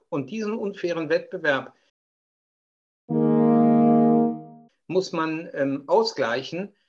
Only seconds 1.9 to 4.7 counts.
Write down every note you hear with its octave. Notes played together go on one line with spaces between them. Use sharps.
D#3 G#3 A#3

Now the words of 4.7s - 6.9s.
muss man ähm, ausgleichen,